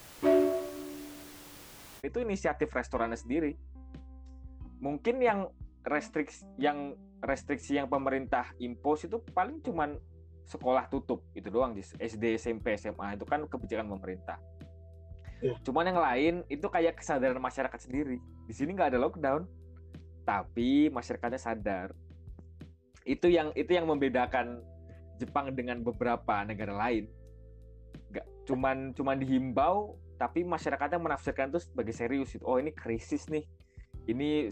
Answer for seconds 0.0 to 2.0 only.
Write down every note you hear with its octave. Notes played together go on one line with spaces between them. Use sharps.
D4 F#4 D5 E5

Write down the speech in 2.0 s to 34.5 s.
itu inisiatif restorannya sendiri. Mungkin yang restriksi yang restriksi yang pemerintah impose itu paling cuman sekolah tutup itu doang. SD, SMP, SMA itu kan kebijakan pemerintah. Iya. Cuman yang lain itu kayak kesadaran masyarakat sendiri. Di sini nggak ada lockdown, tapi masyarakatnya sadar. Itu yang itu yang membedakan Jepang dengan beberapa negara lain. Nggak cuman cuman dihimbau, tapi masyarakatnya menafsirkan itu sebagai serius. Itu oh ini krisis nih. Ini